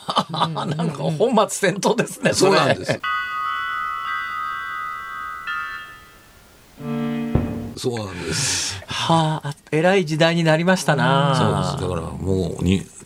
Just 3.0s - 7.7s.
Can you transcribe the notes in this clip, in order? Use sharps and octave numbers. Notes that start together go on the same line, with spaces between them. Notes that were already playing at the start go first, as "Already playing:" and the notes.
C#6 D#6 F#6 B6 F#7
E6
D#6 F#6 G6 B6
D#6 F6 A6 E7
D3 A#3
G2 A#2 C#4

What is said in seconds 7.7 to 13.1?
そうなんです。はあ偉い時代になりましたなそうです。だからもうに